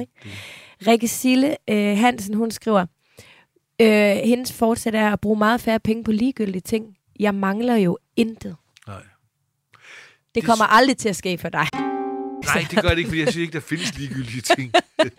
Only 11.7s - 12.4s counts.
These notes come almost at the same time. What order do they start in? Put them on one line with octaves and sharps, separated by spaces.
C4 C#4 G4